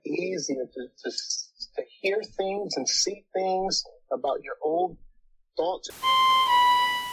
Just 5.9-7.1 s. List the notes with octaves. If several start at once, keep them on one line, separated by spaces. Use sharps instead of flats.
C6
B5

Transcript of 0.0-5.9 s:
easier to, to, to hear things and see things about your old thoughts